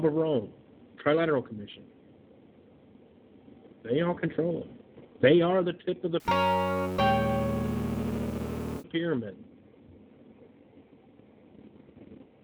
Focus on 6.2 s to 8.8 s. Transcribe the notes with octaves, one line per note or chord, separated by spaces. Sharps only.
F#2 C#4 A#4
D#2 A#2 G#3 C#5 G5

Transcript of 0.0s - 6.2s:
of Rome, Trilateral Commission. They all control it. They are the tip of the